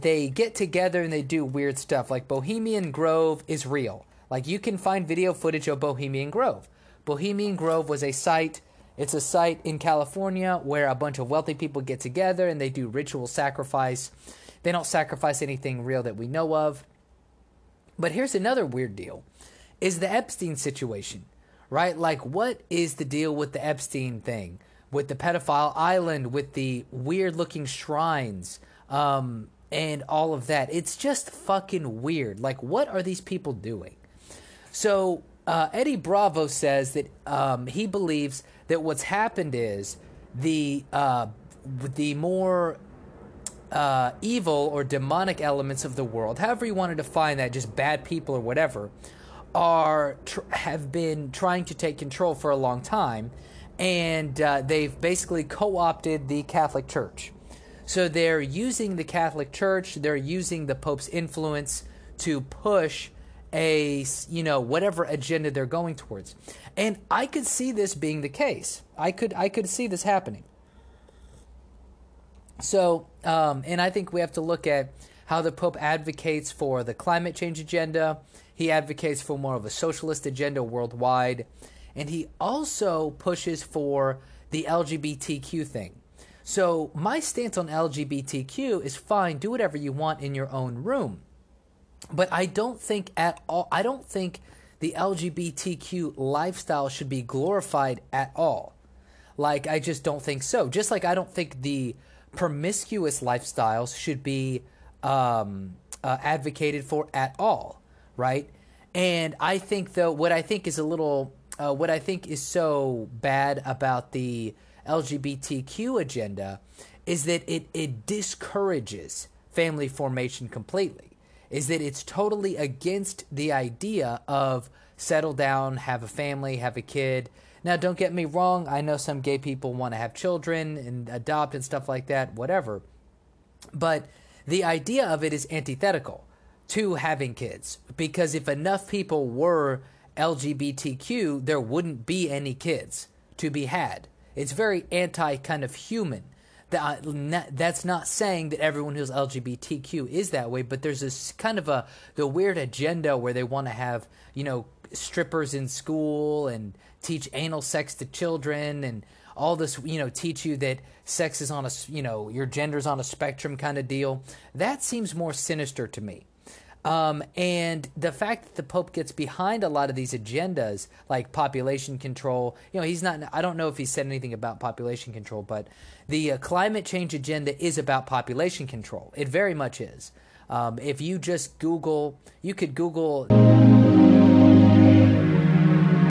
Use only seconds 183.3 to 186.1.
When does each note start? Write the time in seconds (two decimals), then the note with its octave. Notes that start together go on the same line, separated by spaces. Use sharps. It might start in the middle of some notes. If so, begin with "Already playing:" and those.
Already playing: A#2 G#3 C4 D#4
183.76 G#2 F#3 C4 D#4
185.04 F2 D#3 F#3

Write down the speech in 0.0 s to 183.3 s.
They get together and they do weird stuff. Like Bohemian Grove is real. Like you can find video footage of Bohemian Grove. Bohemian Grove was a site. It's a site in California where a bunch of wealthy people get together and they do ritual sacrifice. They don't sacrifice anything real that we know of. But here's another weird deal is the Epstein situation, right? Like what is the deal with the Epstein thing? With the pedophile island, with the weird looking shrines, um, and all of that. It's just fucking weird. Like, what are these people doing? So, uh, Eddie Bravo says that um, he believes that what's happened is the uh, the more uh, evil or demonic elements of the world, however you want to define that, just bad people or whatever, are have been trying to take control for a long time, and uh, they've basically co-opted the Catholic Church. So they're using the Catholic Church, they're using the Pope's influence to push a you know whatever agenda they're going towards. And I could see this being the case. I could I could see this happening. So, um, and I think we have to look at how the Pope advocates for the climate change agenda. He advocates for more of a socialist agenda worldwide. And he also pushes for the LGBTQ thing. So, my stance on LGBTQ is fine, do whatever you want in your own room. But I don't think at all, I don't think the LGBTQ lifestyle should be glorified at all. Like, I just don't think so. Just like I don't think the promiscuous lifestyles should be um, uh, advocated for at all, right? And I think, though, what I think is a little, uh, what I think is so bad about the LGBTQ agenda is that it, it discourages family formation completely. Is that it's totally against the idea of settle down, have a family, have a kid. Now, don't get me wrong, I know some gay people want to have children and adopt and stuff like that, whatever. But the idea of it is antithetical to having kids because if enough people were LGBTQ, there wouldn't be any kids to be had. It's very anti kind of human. That, uh, that's not saying that everyone who's LGBTQ is that way, but there's this kind of a the weird agenda where they want to have you know strippers in school and teach anal sex to children and all this you know teach you that sex is on a you know your gender's on a spectrum kind of deal. That seems more sinister to me. Um, and the fact that the Pope gets behind a lot of these agendas, like population control, you know, he's not, I don't know if he said anything about population control, but the uh, climate change agenda is about population control. It very much is. Um, if you just Google, you could Google